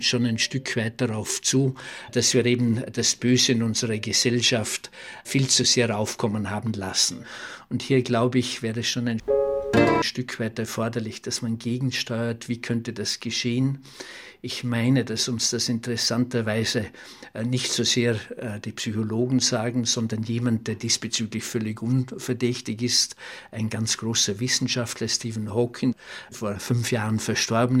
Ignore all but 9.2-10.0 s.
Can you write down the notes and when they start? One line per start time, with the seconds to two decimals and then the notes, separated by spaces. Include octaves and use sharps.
9.28 G#4 C#5
9.73 D3 A#3 D4 F4
9.87 E4